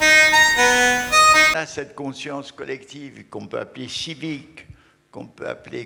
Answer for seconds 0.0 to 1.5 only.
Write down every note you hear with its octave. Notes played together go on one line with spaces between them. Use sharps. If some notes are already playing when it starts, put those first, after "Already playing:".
D#4
A#5
B3
D#5
D#4